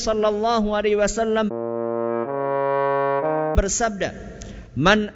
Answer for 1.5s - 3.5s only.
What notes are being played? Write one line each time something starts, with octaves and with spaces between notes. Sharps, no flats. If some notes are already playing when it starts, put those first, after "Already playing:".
Already playing: A#2
C#3
D#3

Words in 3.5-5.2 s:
bersabda, "Man